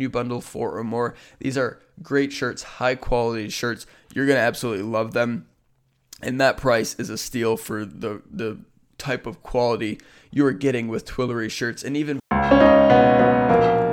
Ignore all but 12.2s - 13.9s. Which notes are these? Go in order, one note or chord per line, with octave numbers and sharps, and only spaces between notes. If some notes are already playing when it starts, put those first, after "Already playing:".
C#2
C#4
C#2 D#4
B2 B3
F#3 B3
A#1 A#3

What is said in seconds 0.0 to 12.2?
you bundle four or more. These are great shirts, high quality shirts. You're going to absolutely love them. And that price is a steal for the, the type of quality you are getting with Twillory shirts. And even